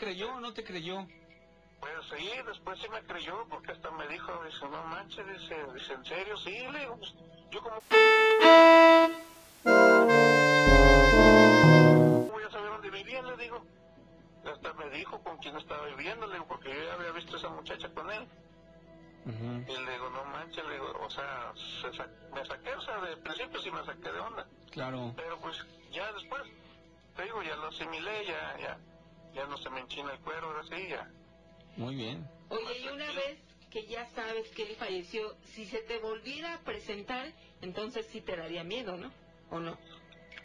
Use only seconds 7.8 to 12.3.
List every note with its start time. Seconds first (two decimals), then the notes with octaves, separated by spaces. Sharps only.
7.91 A4
8.41 E4
9.67 G3 A#3 E4 C5 F5
10.09 D3 C5
10.67 F1 C#3
11.13 A#2 A3 D#4
11.63 B2 D#3